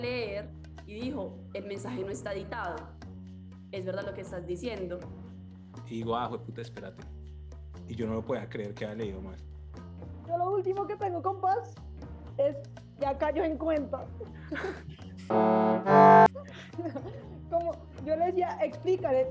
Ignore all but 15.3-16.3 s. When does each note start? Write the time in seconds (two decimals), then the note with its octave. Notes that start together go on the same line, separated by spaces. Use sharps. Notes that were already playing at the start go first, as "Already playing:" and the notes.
Already playing: A2 F#3
15.85 G2 D3 G3